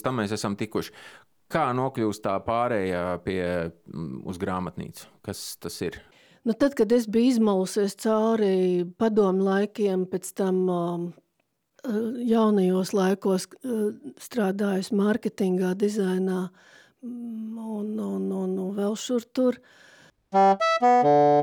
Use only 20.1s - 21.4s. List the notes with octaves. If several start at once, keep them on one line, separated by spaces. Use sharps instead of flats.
G3
E5
B3
D3